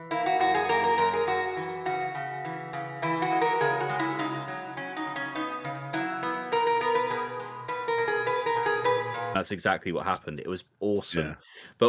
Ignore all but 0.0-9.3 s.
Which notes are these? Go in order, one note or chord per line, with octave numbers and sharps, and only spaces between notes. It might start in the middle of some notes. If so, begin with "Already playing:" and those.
Already playing: E3
A#3 E4
F#4
F#2 F#4
G#4
A#3 A#4
A#4
F#2 A#4
G#4
F#2 F#4
E3
C#3 F#4
C#3
E3
C#3
E3 E4
F#4
G#3
A#4
C#3 G#4
F#4
G#3
E4
C#3 D#4
F#3
F#3 C#4
D#4
C#3
C#4
B3 D#4
C#3
F#3 E4
B3
B2 A#4
A#4
B3 A#4
B4
B2 G#4
G#3
B2 B4
A#4
B2
G#4
B2 B4
A#4
B2
G#4
A#2 B4
A#2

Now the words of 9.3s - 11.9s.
that's exactly what happened. It was awesome, Yeah. but